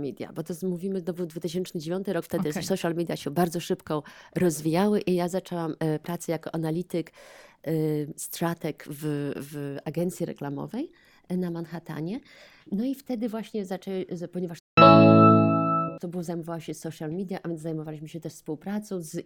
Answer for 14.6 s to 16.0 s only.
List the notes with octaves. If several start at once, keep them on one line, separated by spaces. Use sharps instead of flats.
A2 E3 C#4 E4 E6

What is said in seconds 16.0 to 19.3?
to było, zajmowała się social media, a więc zajmowaliśmy się też współpracą z